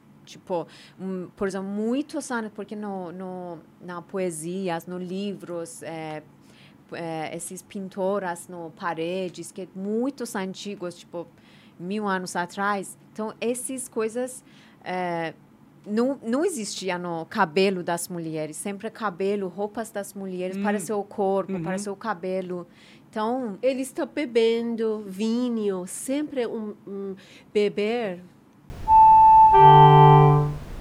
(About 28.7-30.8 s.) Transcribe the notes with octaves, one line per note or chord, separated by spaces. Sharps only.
A5
D3 G4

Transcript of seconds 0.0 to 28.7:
Tipo, um, por exemplo, muitos anos, porque no, no, na poesias, nos livros, é, é, esses pintoras no paredes, que muitos antigos, tipo, mil anos atrás. Então, essas coisas é, não, não existia no cabelo das mulheres. Sempre cabelo, roupas das mulheres hum. para seu corpo, uhum. para seu cabelo. Então... Ele está bebendo vinho, sempre um, um beber...